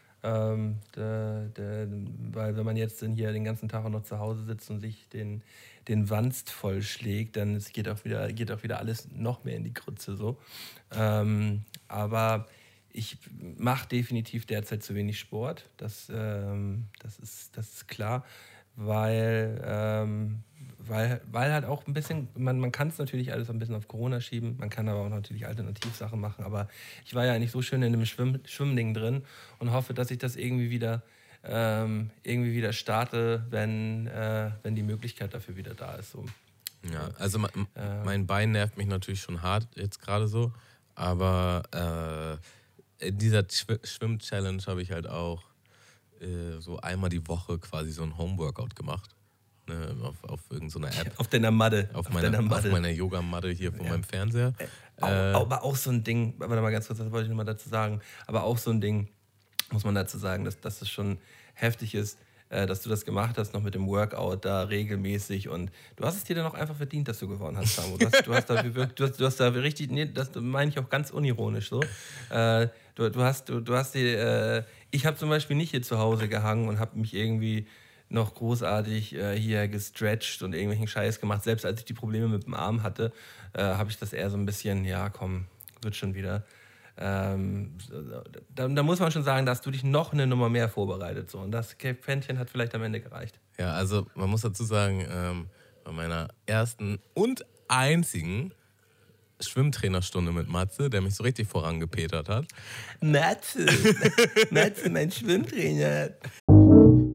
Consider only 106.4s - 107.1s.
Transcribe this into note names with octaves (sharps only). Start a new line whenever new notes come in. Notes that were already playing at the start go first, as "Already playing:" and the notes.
G#1
F#2 D#3 A3
B1